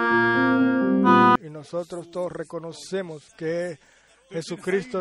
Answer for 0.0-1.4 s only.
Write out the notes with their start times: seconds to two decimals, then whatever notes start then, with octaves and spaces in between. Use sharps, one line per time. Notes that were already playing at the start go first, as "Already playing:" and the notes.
Already playing: A#3 F4
0.10 A#2
0.35 C4
0.58 C4
0.81 G3
1.05 A#2 B3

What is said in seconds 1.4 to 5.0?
y nosotros todos reconocemos que Jesucristo